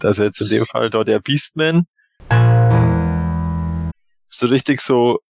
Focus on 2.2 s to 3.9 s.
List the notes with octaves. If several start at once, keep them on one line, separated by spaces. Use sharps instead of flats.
A#1 A#2 G#5 F#6 E7
E2 G#3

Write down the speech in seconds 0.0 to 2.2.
Also jetzt in dem Fall da der Beastman,